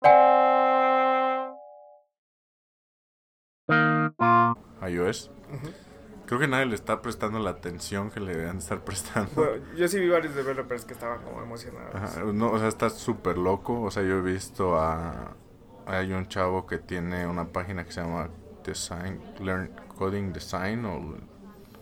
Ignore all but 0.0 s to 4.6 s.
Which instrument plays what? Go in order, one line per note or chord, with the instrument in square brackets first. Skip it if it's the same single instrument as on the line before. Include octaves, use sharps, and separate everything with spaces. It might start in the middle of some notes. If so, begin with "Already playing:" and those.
[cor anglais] C4 [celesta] D5 F#5 G#5
[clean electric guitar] D#3 A#3
[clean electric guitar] A#2 [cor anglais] F4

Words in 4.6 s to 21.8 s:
iOS. Creo que nadie le está prestando la atención que le deben estar prestando. Bueno, yo sí vi varios developers que estaban como emocionados. Ajá, no, o sea, está súper loco. O sea, yo he visto a... Hay un chavo que tiene una página que se llama Design, Learn Coding Design o